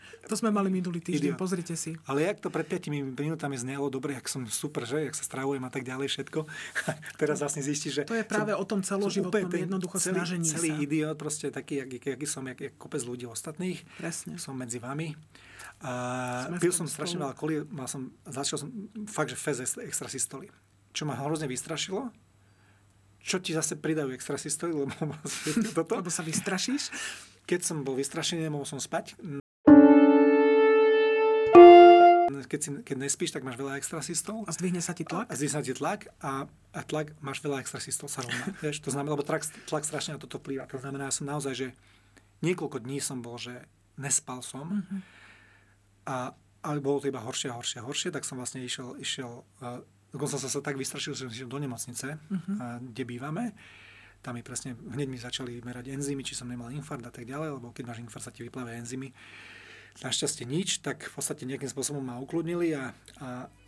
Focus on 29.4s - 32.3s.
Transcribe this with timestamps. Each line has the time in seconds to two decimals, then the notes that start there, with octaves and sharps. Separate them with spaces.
29.67 C#4 D4 A4
31.55 F4 F5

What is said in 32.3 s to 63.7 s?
Keď, si, keď nespíš, tak máš veľa extrasystol. A zdvihne sa ti tlak? A zdvihne sa ti tlak a, a tlak, máš veľa extrasystol sa rovná. Vieš, to znamená, lebo tlak, tlak strašne na toto vplýva. To znamená, ja som naozaj, že niekoľko dní som bol, že nespal som. Mm-hmm. A, a bolo to iba horšie a horšie a horšie, tak som vlastne išiel, išiel uh, dokonca som sa tak vystrašil, že som išiel do nemocnice, mm-hmm. uh, kde bývame. Tam mi presne, hneď mi začali merať enzymy, či som nemal infarkt a tak ďalej, lebo keď máš infarkt, sa ti vyplavia enzymy našťastie nič, tak v podstate nejakým spôsobom ma ukludnili a, a,